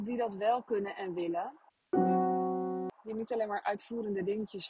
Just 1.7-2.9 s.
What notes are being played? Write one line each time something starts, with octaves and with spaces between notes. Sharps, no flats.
F#3 C4 F#4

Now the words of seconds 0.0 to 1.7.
die dat wel kunnen en willen.